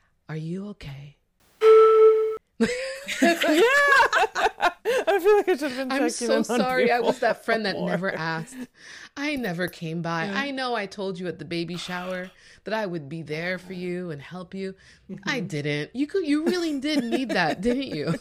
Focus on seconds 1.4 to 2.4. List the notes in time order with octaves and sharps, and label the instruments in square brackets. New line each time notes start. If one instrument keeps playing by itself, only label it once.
[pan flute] A4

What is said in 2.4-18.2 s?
I feel like i should have been I'm so sorry. I was that friend that more. never asked. I never came by. I know I told you at the baby shower that I would be there for you and help you. I didn't. You could you really did need that, didn't you?